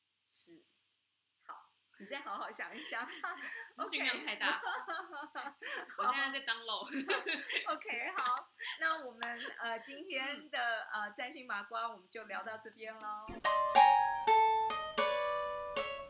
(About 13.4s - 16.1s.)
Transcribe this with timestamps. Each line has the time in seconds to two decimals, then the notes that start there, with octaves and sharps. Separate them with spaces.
13.44 D5 D#5 C6
13.75 C#5 G5 G#5 A#5
14.27 A4
14.70 D#5
14.98 B4 C#5 D5
15.76 C#5 E5